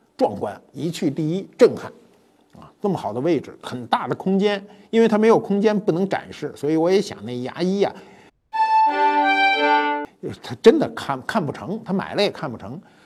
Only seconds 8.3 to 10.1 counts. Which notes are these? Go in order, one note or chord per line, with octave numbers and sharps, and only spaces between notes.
A5
D4 G4 A5
G5
D4 A4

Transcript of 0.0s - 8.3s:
壮观，一去第一震撼啊！这么好的位置，很大的空间，因为它没有空间不能展示，所以我也想那牙医呀，